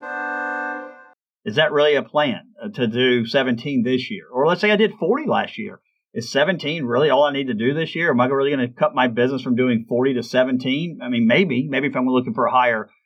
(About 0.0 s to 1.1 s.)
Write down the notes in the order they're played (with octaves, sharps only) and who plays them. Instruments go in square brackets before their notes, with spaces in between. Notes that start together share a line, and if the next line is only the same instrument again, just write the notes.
[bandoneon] B3 D4 C5